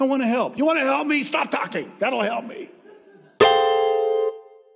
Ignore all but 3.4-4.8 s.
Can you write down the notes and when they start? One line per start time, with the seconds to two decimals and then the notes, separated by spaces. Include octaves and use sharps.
3.41 G#4 A4 C5 D5 F5 G5